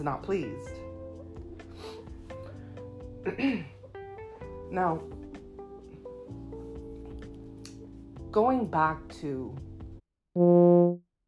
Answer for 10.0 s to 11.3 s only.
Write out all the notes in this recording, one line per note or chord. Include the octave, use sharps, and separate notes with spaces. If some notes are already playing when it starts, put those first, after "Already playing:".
F3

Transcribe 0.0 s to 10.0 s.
not pleased. now, going back to